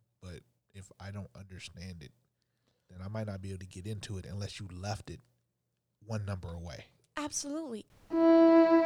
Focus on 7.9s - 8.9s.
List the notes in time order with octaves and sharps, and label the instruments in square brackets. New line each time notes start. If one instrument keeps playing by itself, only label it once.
[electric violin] E4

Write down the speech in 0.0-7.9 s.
but if I don't understand it, then I might not be able to get into it unless you left it one number away. Absolutely.